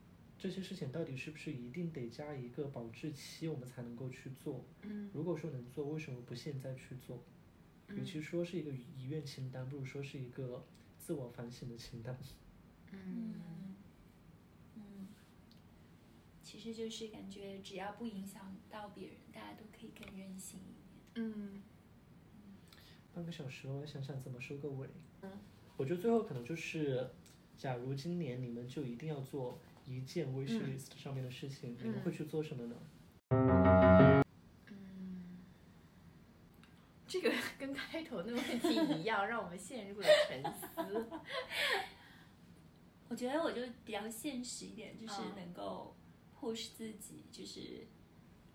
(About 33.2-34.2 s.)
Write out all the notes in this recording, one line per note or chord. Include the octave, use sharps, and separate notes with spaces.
C3
F#2
F#2
F#2
C#3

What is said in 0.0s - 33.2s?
这些事情到底是不是一定得加一个保质期，我们才能够去做？嗯如果说能做，为什么不现在去做？与其说是一个遗愿清单，不如说是一个自我反省的清单。嗯嗯嗯，其实就是感觉只要不影响到别人，大家都可以更任性一点。嗯半个小时了，我想想怎么收个尾。嗯，我觉得最后可能就是，假如今年你们就一定要做一件 wish 嗯 list 上面的事情，你们会去做什么呢？